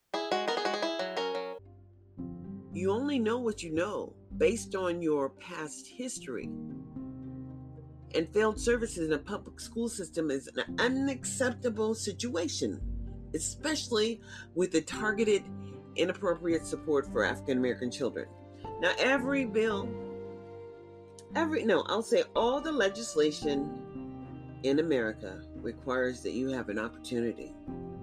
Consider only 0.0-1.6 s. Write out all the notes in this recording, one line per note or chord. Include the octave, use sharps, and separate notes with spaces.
E4 G#4
G#3 F#4
B3 A#4
G#4
G#3 F#4
G#4
E4
F#3
C#4 A#4
F#3